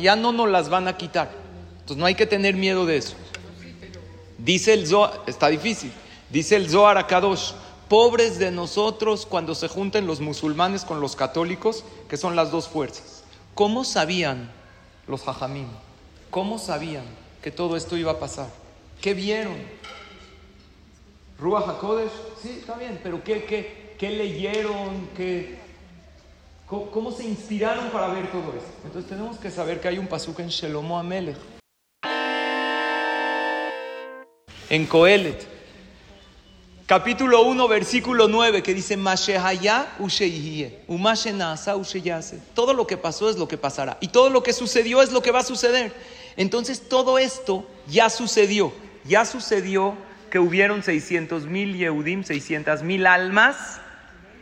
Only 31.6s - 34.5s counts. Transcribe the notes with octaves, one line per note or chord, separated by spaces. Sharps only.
C4 D#4 E4 A#4 D5 F#5 A5